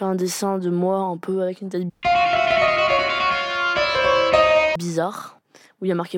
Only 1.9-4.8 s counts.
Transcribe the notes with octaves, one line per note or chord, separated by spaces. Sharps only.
F4 F5
F#4
F4
F#4 E5
F4 E5
F#4 D#5
F4
F#4
F4 C#5
F#4
F4
F#4
F4
E4 D5
C5
C#5
D#4 D#5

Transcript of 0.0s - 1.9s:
un dessin de moi un peu avec une tête